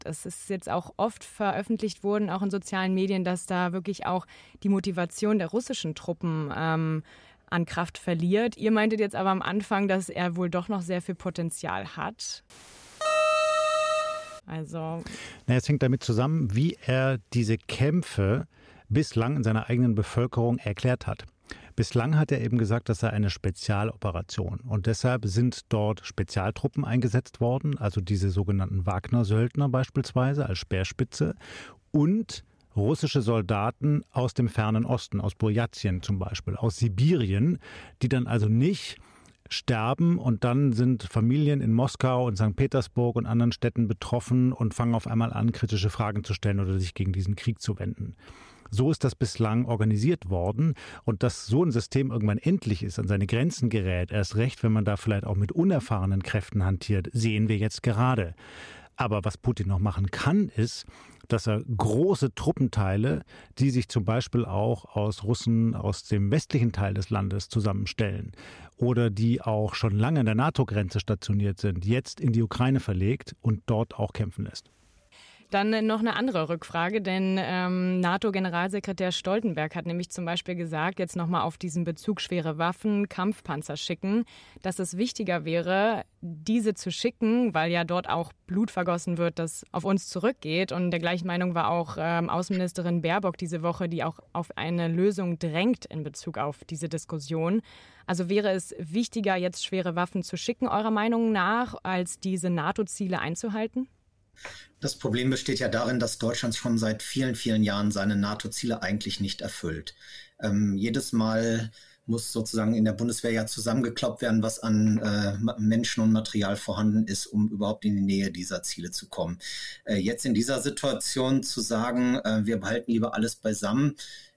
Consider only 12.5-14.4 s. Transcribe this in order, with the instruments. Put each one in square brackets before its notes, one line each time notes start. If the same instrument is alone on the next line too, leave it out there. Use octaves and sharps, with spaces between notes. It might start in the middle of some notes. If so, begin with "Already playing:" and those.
[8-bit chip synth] D#5 E6